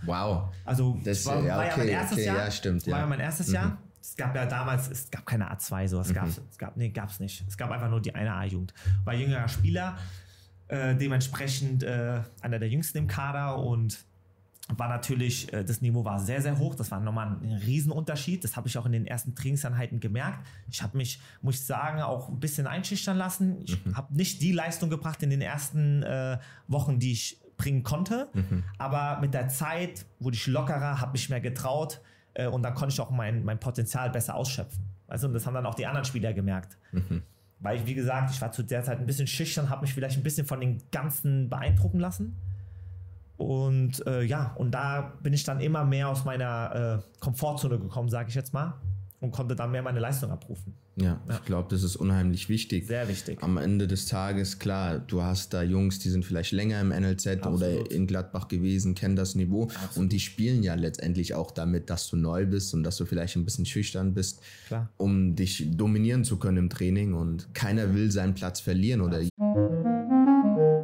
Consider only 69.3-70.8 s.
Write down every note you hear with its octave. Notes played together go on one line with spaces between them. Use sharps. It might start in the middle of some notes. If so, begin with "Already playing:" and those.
G#3
G#2
E3
A#3
C4
C#4
G#3
D#3